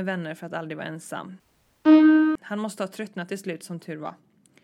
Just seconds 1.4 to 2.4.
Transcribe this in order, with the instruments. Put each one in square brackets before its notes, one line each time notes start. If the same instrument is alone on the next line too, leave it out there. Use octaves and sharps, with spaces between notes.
[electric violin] D#4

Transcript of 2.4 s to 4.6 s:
Han måste ha tröttnat till slut som tur var.